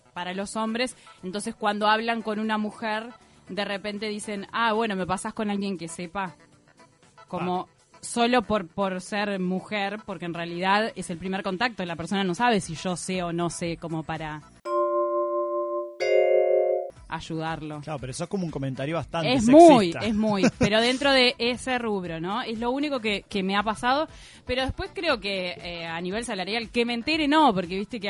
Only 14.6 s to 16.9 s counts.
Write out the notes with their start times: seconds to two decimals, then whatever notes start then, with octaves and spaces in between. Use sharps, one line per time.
14.65 F4 D5 C6
16.00 F#4 G#4 C5 C#5 D#5 F5